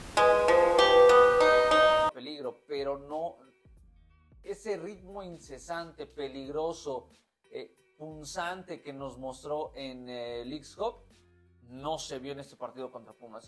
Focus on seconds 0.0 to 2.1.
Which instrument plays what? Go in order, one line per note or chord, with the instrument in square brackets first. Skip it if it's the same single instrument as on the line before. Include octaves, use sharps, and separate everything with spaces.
[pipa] G#3 [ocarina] B4
[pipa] F3
G4
B3
D#4
D#4